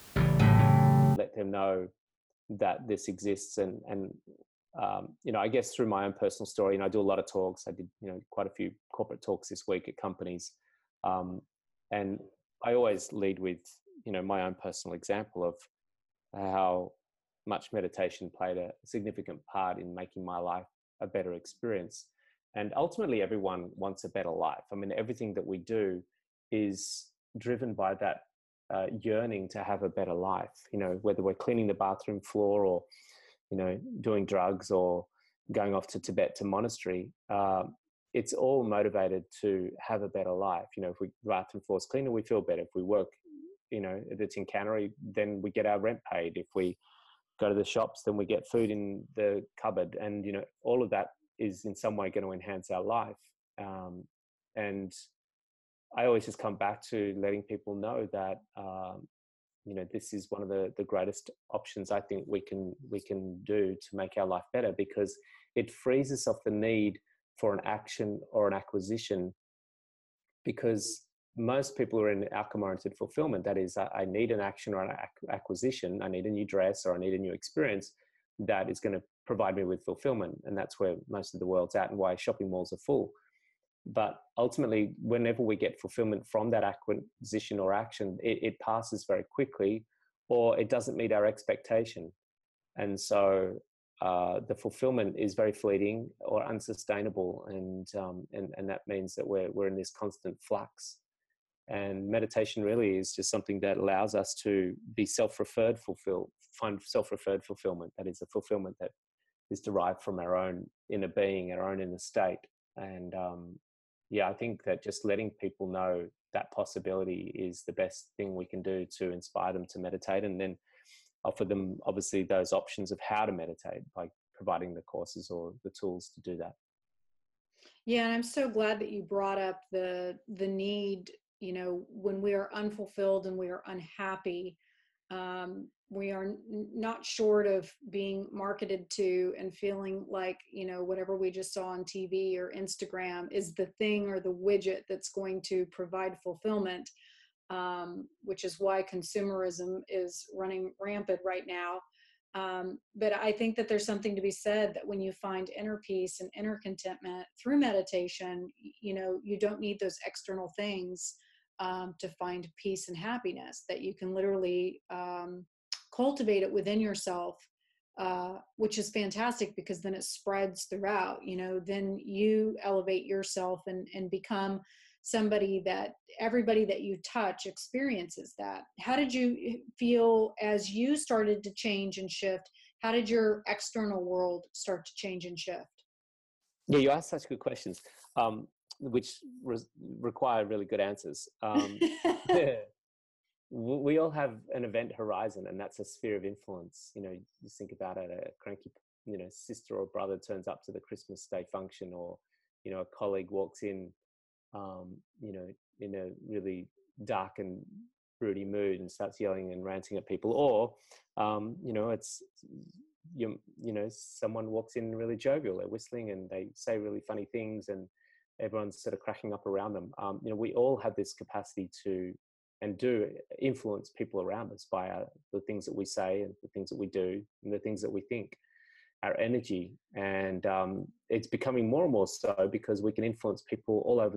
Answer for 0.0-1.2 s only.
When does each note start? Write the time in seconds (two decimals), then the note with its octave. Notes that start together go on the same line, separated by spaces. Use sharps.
0.16 A1 C#3 E3 G3
0.39 F#2 A2 C3
0.59 C#3 E3